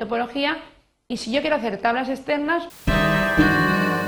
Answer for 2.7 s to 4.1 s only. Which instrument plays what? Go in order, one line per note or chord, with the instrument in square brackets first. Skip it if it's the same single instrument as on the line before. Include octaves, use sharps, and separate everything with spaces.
[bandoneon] E2 C5 D5 [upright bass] D#3 G3 [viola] D#4 E5
[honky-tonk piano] G2 D#3 [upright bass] F3 [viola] F#4